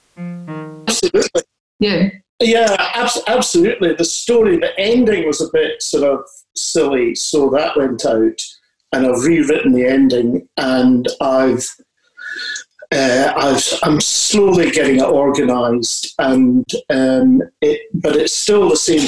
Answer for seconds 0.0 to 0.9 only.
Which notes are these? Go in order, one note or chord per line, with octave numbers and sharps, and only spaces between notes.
F3
D#3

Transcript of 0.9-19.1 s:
Absolutely. Yeah. Yeah, ab- absolutely. The story, the ending was a bit sort of silly, so that went out, and I've rewritten the ending, and I've uh, i am slowly getting it organised, and um, it, but it's still the same